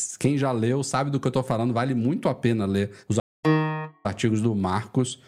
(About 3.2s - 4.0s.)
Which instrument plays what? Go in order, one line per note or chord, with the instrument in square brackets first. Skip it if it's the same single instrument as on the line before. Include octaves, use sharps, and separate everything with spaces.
[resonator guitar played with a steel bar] D#3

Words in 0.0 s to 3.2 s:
quem já leu sabe do que eu tô falando, vale muito a pena ler os